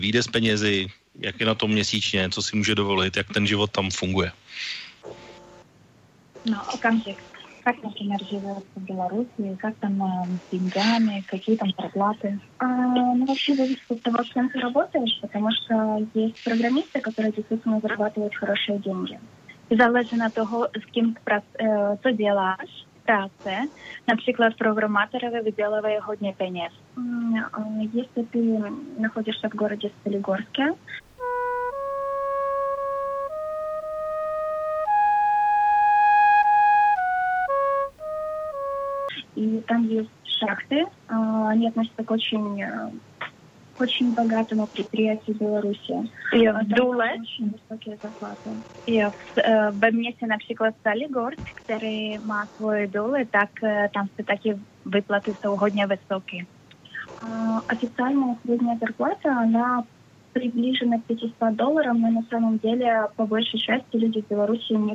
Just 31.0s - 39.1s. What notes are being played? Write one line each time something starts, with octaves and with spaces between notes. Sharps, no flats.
B4
C#5
C#5
D#5
D#5
G#5
G#5
F#5
C#5
D#5
C#5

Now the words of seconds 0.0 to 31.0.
Výjde z penězi, jak je na tom měsíčně, co si může dovolit, jak ten život tam funguje? No, okamžik. как, например, живется в Беларуси, как там э, с деньгами, какие там зарплаты? А, ну, вообще зависит от того, с кем ты работаешь, потому что есть программисты, которые действительно зарабатывают хорошие деньги. И залежит от того, с кем ты э, делаешь, práce, například programátor vydělávají hodně peněz. Если ты находишься в городе Солигорске,